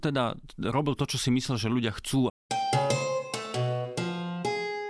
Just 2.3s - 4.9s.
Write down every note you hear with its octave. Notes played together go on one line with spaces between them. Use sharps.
G5
C#3
C5
A3
B2
F3
G#4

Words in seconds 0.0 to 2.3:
teda robil to, čo si myslel, že ľudia chcú,